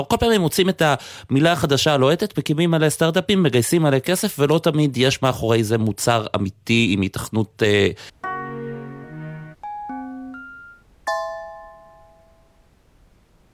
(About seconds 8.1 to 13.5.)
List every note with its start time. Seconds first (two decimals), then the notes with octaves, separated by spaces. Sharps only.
8.24 C#3 A#3 F#4
9.11 D#3
9.63 G#5
9.89 C4
10.34 F6
11.07 E5 G#5 C6 A6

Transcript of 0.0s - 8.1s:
כל פעם הם מוצאים את המילה החדשה הלוהטת, מקימים עליה סטארט-אפים, מגייסים עליה כסף, ולא תמיד יש מאחורי זה מוצר אמיתי עם היתכנות אה,